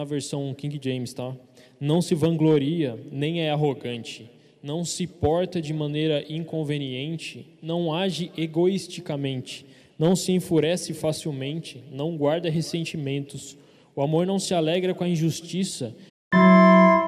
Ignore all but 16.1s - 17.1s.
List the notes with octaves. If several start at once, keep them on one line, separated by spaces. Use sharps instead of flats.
F#3 E4 C6 A6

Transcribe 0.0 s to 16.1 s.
versão King James, tá? Não se vangloria, nem é arrogante, não se porta de maneira inconveniente, não age egoisticamente, não se enfurece facilmente, não guarda ressentimentos. O amor não se alegra com a injustiça,